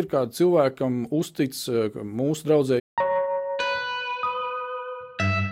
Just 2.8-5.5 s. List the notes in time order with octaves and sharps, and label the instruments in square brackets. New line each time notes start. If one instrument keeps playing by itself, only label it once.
[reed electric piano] C#5 A#5
[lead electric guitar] B4
[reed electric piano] D#6
[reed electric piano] G2 [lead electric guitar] E5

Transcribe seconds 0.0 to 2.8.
ir kāda cilvēkam uztic, mūsu draudzē